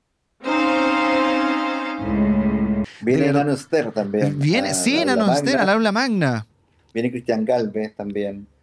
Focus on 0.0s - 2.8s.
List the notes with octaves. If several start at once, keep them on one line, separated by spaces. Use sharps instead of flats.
C4 C#4 D#4 C5 F5 C6
C#2 A2